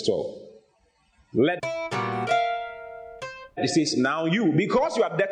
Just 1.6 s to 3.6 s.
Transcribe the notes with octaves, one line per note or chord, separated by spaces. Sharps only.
E4
A#2 G3 B3 F#4
A#4 E5 F5
C5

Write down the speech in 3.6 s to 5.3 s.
it says, now you, because you are dead